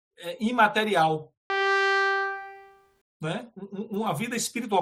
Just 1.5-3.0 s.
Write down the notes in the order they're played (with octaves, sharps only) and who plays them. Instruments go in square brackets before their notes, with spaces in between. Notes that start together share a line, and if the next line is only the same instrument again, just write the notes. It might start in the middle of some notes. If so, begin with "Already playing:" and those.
Already playing: [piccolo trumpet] G4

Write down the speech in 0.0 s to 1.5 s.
é, imaterial,